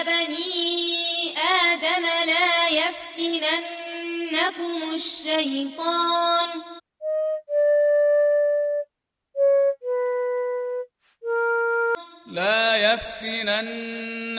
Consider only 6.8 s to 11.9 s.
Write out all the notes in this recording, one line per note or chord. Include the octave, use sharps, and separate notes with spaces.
D#5
D5
C#5
B4
A#4